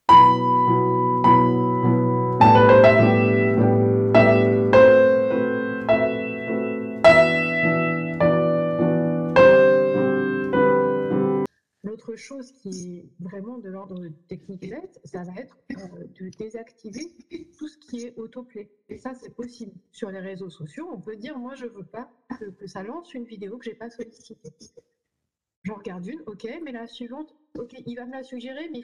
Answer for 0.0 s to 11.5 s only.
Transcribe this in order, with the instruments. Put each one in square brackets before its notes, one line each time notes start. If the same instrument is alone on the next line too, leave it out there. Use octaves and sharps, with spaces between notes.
[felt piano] B2 F#3 B3 E4 [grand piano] B5
[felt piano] B2 F#3 B3 E4
[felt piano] B2 F#3 B3 E4 [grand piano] B5
[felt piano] B2 F#3 B3 E4
[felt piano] A2 G3 B3 D4 G4 [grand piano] A5
[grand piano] B4
C5
E5
[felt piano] A2 G3 B3 D4 G4
A2 G3 B3 D4 G4
[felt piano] A2 G3 B3 D4 G4 [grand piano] E5
[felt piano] A3 C4 F#4 B4 [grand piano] C5
[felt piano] A3 C4 F#4 B4
[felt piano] A3 C4 F#4 B4 [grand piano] E5
[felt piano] A3 C4 F#4 B4
[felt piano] E3 B3 D4 F#4 [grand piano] E5
[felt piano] E3 B3 D4 F#4
[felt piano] E3 B3 D4 F#4 [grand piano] D5
[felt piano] E3 B3 D4 F#4
[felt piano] D3 G3 C4 [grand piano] C5
[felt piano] D3 G3 C4
[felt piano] D3 G3 C4 [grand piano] B4
[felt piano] D3 G3 C4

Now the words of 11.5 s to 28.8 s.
L'autre chose qui est vraiment de l'ordre de technique ça va être euh, de désactiver tout ce qui est autoplay. Et ça, c'est possible. Sur les réseaux sociaux, on peut dire, moi, je veux pas que, ça lance une vidéo que j'ai pas sollicitée. J'en regarde une, ok, mais la suivante, ok, il va me la suggérer, mais il